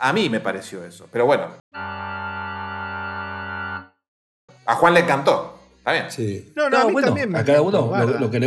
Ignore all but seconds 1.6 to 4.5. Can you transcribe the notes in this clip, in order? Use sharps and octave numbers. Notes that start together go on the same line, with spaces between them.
F#2 G3 G4 A5 F6 F#6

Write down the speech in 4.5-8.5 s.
a Juan le encantó. Está bien. Sí. No, no, No, a mí bueno, también me a cada uno lo, lo que le